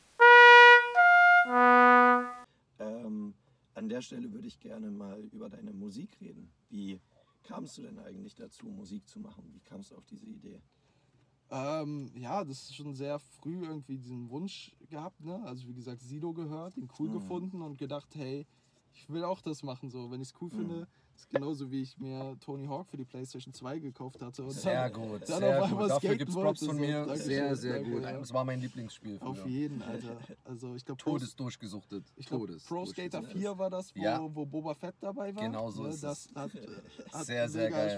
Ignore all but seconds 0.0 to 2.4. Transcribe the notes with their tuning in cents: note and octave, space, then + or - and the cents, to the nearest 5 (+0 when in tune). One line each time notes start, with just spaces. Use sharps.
B4 -40
F5 +20
B3 -5